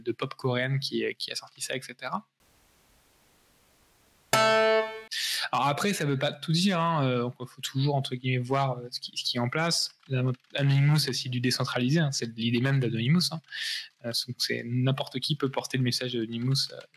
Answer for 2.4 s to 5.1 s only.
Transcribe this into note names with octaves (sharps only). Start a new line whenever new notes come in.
A3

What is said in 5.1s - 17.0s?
Alors après, ça veut pas tout dire. Hein, euh, il faut toujours entre guillemets voir ce qui, ce qui est en place. Anonymous, c'est du décentralisé. Hein, c'est l'idée même d'Anonymous. Hein. donc c'est n'importe qui peut porter le message d'Anonymous